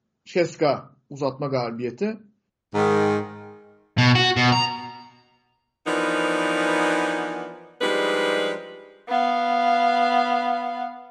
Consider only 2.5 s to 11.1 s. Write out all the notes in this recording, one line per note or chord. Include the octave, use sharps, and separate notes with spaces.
G#2 D#3
B2
F#4
B2
A#5
E3 F3 B3 D4 D#4 A#4
F3 G3 G#3 D4 D#4 B4
B3 F5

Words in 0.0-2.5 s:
Ceska uzatma galibiyeti.